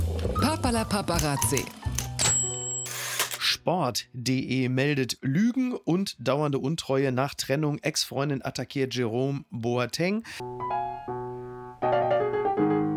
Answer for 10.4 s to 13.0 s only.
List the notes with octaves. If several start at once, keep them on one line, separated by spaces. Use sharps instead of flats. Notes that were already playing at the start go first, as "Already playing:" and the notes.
Already playing: B2
B5
F5 G#5
B2
B2 D#5 G5
D5 F5
D#5 G5
D5 F5
G#4
G#4
G4
G#2 D#3 G#4
G#4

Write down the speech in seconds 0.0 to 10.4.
Papala Paparazzi. Sport.de meldet Lügen und dauernde Untreue nach Trennung. Ex-Freundin attackiert Jerome Boateng.